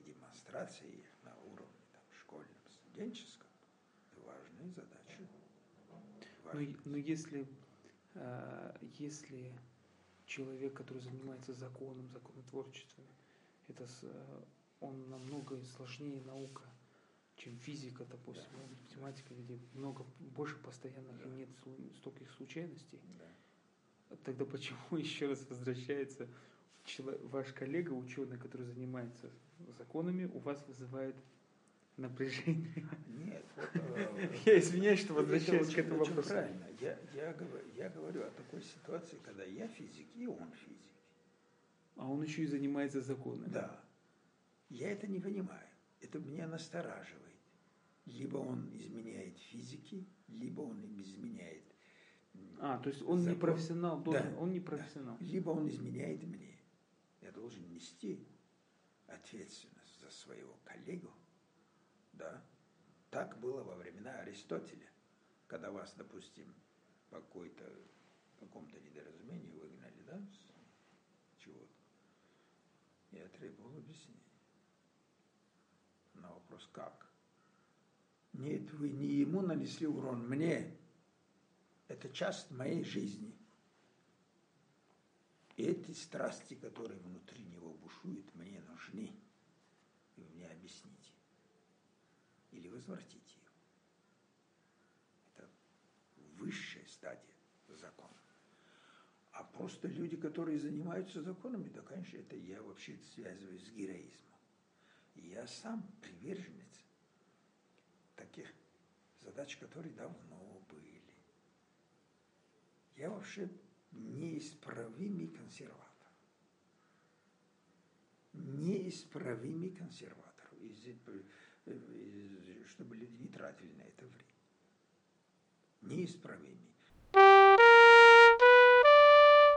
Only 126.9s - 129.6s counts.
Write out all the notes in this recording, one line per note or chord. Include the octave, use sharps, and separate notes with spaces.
G4
A#4
B4
D5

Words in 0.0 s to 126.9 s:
демонстрации их на уровне там, школьном, студенческом– это важная задача. Но, но если, э, если человек, который занимается законом, законотворчеством, это э, он намного сложнее наука, чем физика, допустим, да. математика, где много больше постоянных да. и нет стольких случайностей. Да. Тогда почему еще раз возвращается ваш коллега, ученый, который занимается законами, у вас вызывает напряжение? Нет. Э, я извиняюсь, что возвращаюсь к этому вопросу. Правильно. Я, говорю, я говорю о такой ситуации, когда я физик, и он физик. А он еще и занимается законами. Да. Я это не понимаю. Это меня настораживает. Либо он изменяет физики, либо он изменяет а, то есть он закон. не профессионал, должен, да, он не профессионал. Да. Либо он изменяет мне. Я должен нести ответственность за своего коллегу. Да. Так было во времена Аристотеля, когда вас, допустим, по какой-то каком-то недоразумении выгнали, да, чего-то. Я требовал объяснения. На вопрос «как?». Нет, вы не ему нанесли урон, мне. Это часть моей жизни. Эти страсти, которые внутри него бушуют, мне нужны. И вы мне объясните. Или возвратите их. Это высшая стадия закона. А просто люди, которые занимаются законами, да, конечно, это я вообще связываю с героизмом. я сам приверженец таких задач, которые давно были. Я вообще неисправимый консерватор. Неисправимый консерватор. Чтобы люди не тратили на это время. Неисправимый.